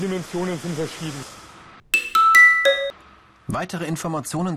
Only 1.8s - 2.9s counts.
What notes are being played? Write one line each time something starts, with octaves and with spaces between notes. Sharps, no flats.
E7
E6
B6
C#5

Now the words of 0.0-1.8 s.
Dimensionen sind verschieden.